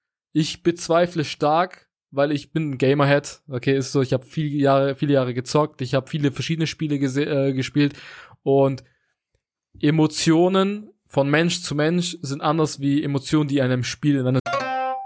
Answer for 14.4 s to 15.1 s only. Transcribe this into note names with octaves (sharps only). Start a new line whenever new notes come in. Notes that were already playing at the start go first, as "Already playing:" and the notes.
F4
C#4
C4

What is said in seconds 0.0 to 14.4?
Ich bezweifle stark, weil ich bin ein Gamerhead. Okay, ist so, ich habe viele Jahre, viele Jahre gezockt, ich habe viele verschiedene Spiele äh, gespielt und Emotionen von Mensch zu Mensch sind anders wie Emotionen, die in einem Spiel, in einer